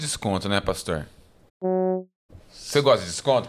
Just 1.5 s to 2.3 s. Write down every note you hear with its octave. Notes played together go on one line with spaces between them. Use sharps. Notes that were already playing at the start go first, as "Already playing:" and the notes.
F#3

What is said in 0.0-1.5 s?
de desconto, né, pastor?